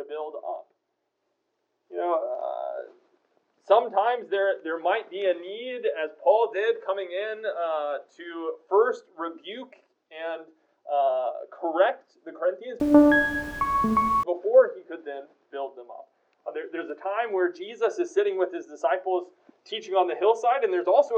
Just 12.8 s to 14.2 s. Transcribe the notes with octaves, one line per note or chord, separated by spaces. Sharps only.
D4
D4
G#6
C#6
A3
C#6